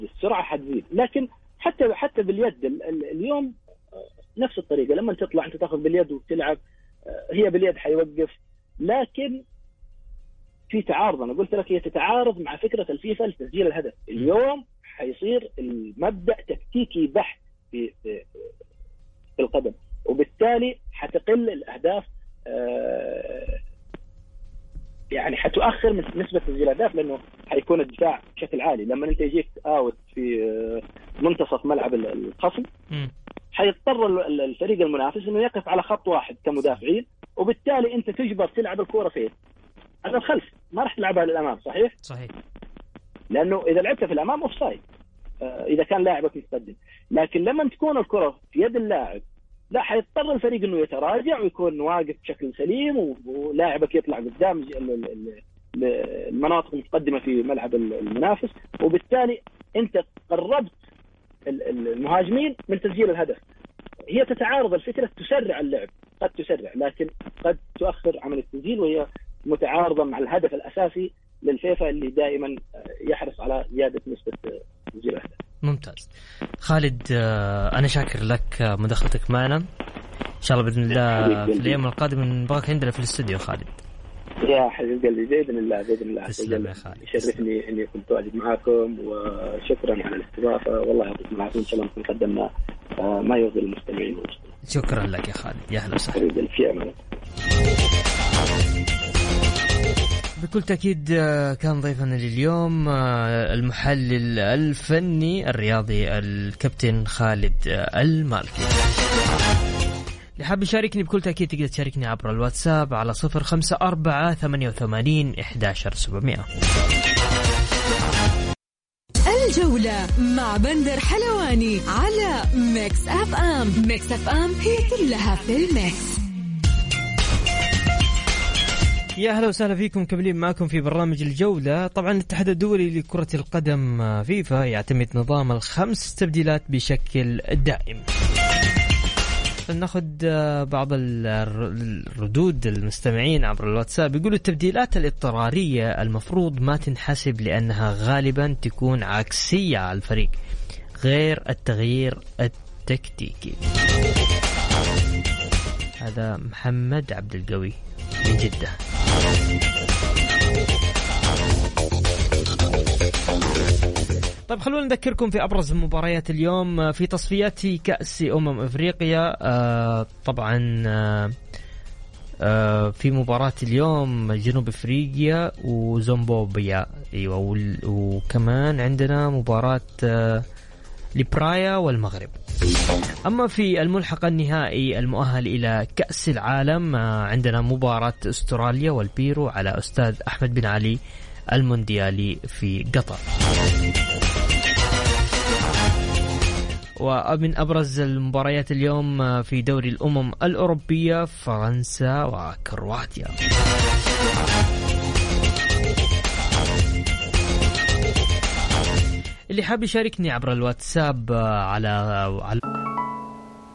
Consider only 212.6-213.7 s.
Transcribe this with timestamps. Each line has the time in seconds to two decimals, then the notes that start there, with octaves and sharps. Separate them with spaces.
212.63 C#3 A3 E6
212.75 E6
212.86 C#6
212.97 B5